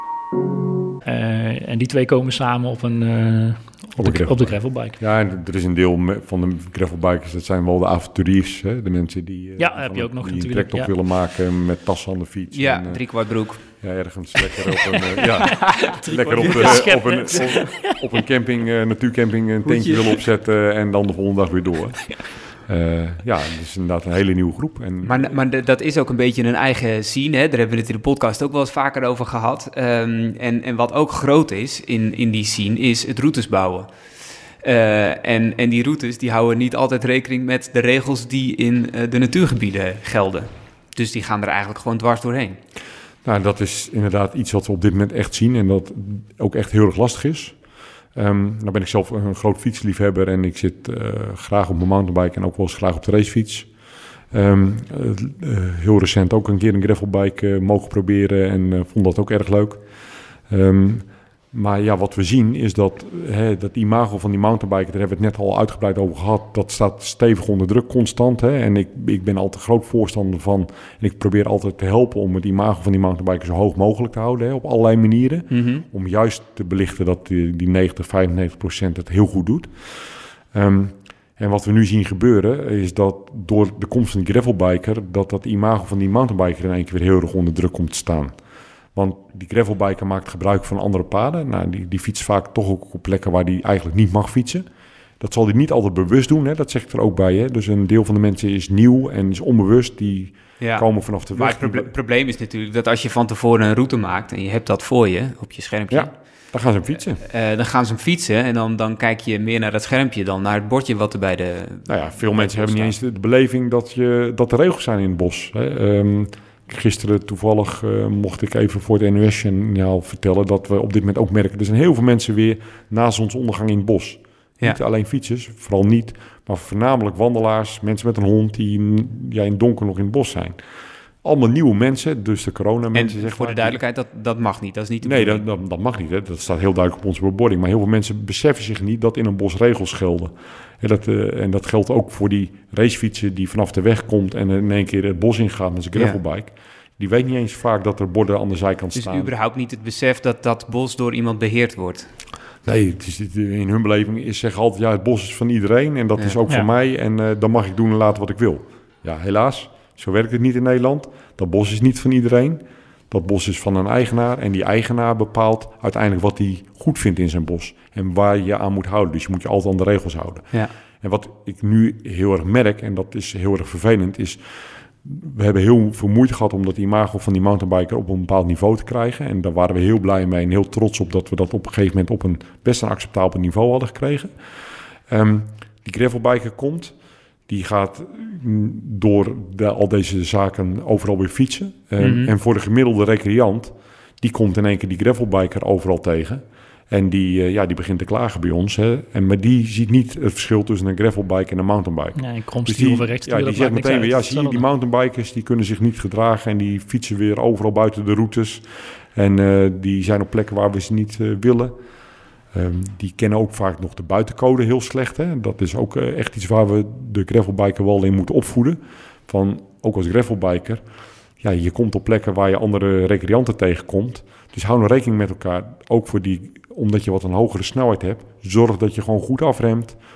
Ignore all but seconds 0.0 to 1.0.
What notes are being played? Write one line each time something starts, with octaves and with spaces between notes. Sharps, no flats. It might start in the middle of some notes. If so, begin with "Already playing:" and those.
Already playing: A#5 C#6
C#3 F#3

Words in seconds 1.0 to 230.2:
Uh, en die twee komen samen op, een, op, de, op de gravelbike. Ja, en er is een deel van de gravelbikers, dat zijn wel de avonturiers. Hè? De mensen die, ja, heb je ook nog die natuurlijk, een trek op willen maken met tas aan de fiets. Ja, en, drie kwart broek. Ja, ergens lekker op een, ja, lekker op, de, op, een, op, op, een camping, natuurcamping een tentje willen opzetten en dan de volgende dag weer door. Uh, ja, het is inderdaad een hele nieuwe groep. En... Maar, maar dat is ook een beetje een eigen scene. Hè? Daar hebben we het in de podcast ook wel eens vaker over gehad. Um, en, en wat ook groot is in, in die scene, is het routes bouwen. Uh, en, en die routes die houden niet altijd rekening met de regels die in uh, de natuurgebieden gelden. Dus die gaan er eigenlijk gewoon dwars doorheen. Nou, dat is inderdaad iets wat we op dit moment echt zien en dat ook echt heel erg lastig is. Um, nou ben ik zelf een groot fietsliefhebber en ik zit uh, graag op mijn mountainbike en ook wel eens graag op de racefiets. Um, uh, heel recent ook een keer een gravelbike uh, mogen proberen en vond dat ook erg leuk. Um, maar ja, wat we zien is dat hè, dat imago van die mountainbiker, daar hebben we het net al uitgebreid over gehad, dat staat stevig onder druk constant. Hè. En ik, ik ben altijd groot voorstander van, en ik probeer altijd te helpen om het imago van die mountainbiker zo hoog mogelijk te houden, hè, op allerlei manieren. Mm -hmm. Om juist te belichten dat die, die 90, 95 procent het heel goed doet. Um, en wat we nu zien gebeuren, is dat door de komst van die gravelbiker, dat dat imago van die mountainbiker in één keer weer heel erg onder druk komt te staan. Want die gravelbiker maakt gebruik van andere paden. Nou, die, die fietst vaak toch ook op plekken waar die eigenlijk niet mag fietsen. Dat zal hij niet altijd bewust doen, hè? dat zeg ik er ook bij. Hè? Dus een deel van de mensen is nieuw en is onbewust. Die ja. komen vanaf de weg. Maar het proble probleem is natuurlijk dat als je van tevoren een route maakt... en je hebt dat voor je op je schermpje... Ja, dan gaan ze hem fietsen. Uh, dan gaan ze hem fietsen en dan, dan kijk je meer naar dat schermpje... dan naar het bordje wat er bij de... Nou ja, veel mensen hebben niet eens de, de beleving dat, je, dat er regels zijn in het bos. Hè? Um, Gisteren toevallig uh, mocht ik even voor het NOS-journaal vertellen dat we op dit moment ook merken... er zijn heel veel mensen weer na zonsondergang in het bos. Ja. Niet alleen fietsers, vooral niet, maar voornamelijk wandelaars, mensen met een hond die ja, in het donker nog in het bos zijn. Allemaal nieuwe mensen, dus de corona-mensen. En zeg voor maar, de duidelijkheid, dat, dat mag niet. Dat is niet de nee, dat, dat, dat, mag niet. Hè. Dat staat heel duidelijk op onze bebording. Maar heel veel mensen beseffen zich niet dat in een bos regels gelden. En dat, uh, en dat geldt ook voor die racefietser die vanaf de weg komt en in één keer het bos ingaat met zijn gravelbike. Ja. Die weet niet eens vaak dat er borden aan de zijkant dus staan. Dus überhaupt niet het besef dat dat bos door iemand beheerd wordt? Nee, het is, in hun beleving is zeggen altijd... ja, het bos is van iedereen en dat ja. is ook ja. van mij... en uh, dan mag ik doen en laten wat ik wil. Ja, helaas, zo werkt het niet in Nederland. Dat bos is niet van iedereen. Dat bos is van een eigenaar en die eigenaar bepaalt uiteindelijk wat hij goed vindt in zijn bos. En waar je aan moet houden. Dus je moet je altijd aan de regels houden. Ja. En wat ik nu heel erg merk, en dat is heel erg vervelend, is... We hebben heel veel moeite gehad om dat imago van die mountainbiker op een bepaald niveau te krijgen. En daar waren we heel blij mee en heel trots op dat we dat op een gegeven moment op een best een acceptabel niveau hadden gekregen. Um, die gravelbiker komt, die gaat door de, al deze zaken overal weer fietsen. Mm -hmm. En voor de gemiddelde recreant, die komt in één keer die gravelbiker overal tegen. En die, eh, ja, die begint te klagen bij ons. Hè. En, maar die ziet niet het verschil tussen een gravelbike en een mountainbike. En kromstuur Dus die, rechtstuur, ja, die zegt meteen weer, ja, zie je, die mountainbikers die kunnen zich niet gedragen en die fietsen weer overal buiten de routes. En eh, die zijn op plekken waar we ze niet eh, willen. Ehm, die kennen ook vaak nog de buitencode heel slecht. Hè? Dat is ook eh, echt iets waar we de gravelbiker wel in moeten opvoeden. Van, ook als gravelbiker, ja, je komt op plekken waar je andere recreanten tegenkomt. Dus hou nou rekening met elkaar. Ook voor die, omdat je wat een hogere snelheid hebt. Zorg dat je gewoon goed afremt.